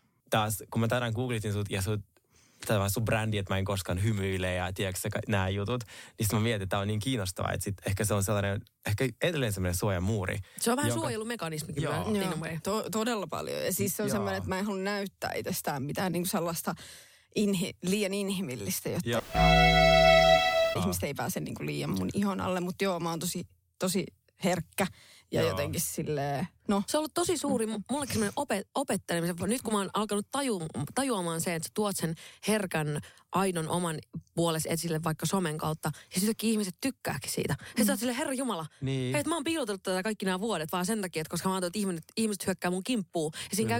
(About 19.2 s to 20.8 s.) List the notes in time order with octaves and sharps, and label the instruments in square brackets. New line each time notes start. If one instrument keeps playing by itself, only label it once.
[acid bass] A1 [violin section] E5 [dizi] F#5